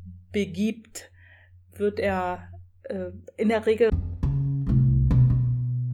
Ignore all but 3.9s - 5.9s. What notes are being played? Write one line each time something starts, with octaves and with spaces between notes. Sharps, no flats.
F2
C#3
D1 C2
B2
B2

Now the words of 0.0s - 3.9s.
begibt, wird er äh, in der Regel